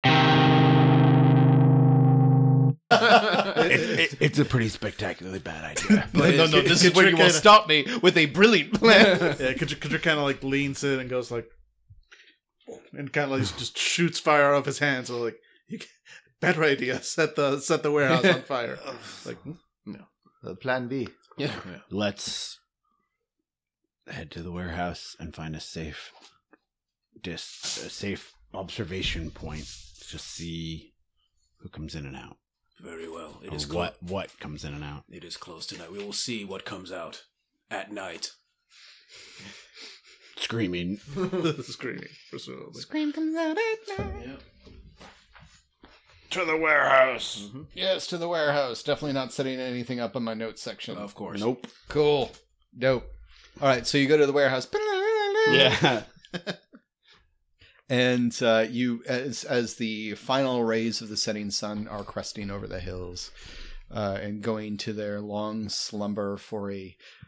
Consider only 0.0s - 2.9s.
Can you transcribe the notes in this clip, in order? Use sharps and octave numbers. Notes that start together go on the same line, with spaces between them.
C3 D#3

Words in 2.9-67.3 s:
It- it- it's a pretty spectacularly bad idea. no, no, no. This is Katrina where you will kinda- stop me with a brilliant plan. Yeah, Kadra kind of like leans in and goes like, and kind of like just shoots fire off his hands. So like, you, can- better idea. Set the set the warehouse on fire. like, hmm? Uh, plan B. yeah. Let's head to the warehouse and find a safe dis a safe observation point to see who comes in and out. Very well. It Or is clo- what what comes in and out. It is close tonight. We will see what comes out at night. Screaming. screaming, presumably. Scream comes out at night. To the warehouse. Yes, to the warehouse. Definitely not setting anything up in my notes section. Of course. Nope. Cool. Dope. All right, so you go to the warehouse. Yeah. And uh, you, as as the final rays of the setting sun are cresting over the hills, uh, and going to their long slumber for a